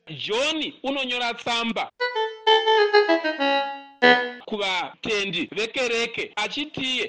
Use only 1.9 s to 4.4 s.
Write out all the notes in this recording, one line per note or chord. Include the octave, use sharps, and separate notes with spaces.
B4
A4
A4
A4
G#4
G#4
E4
D#4
C#4
B3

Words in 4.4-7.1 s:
kuvatendi vekereke achitiye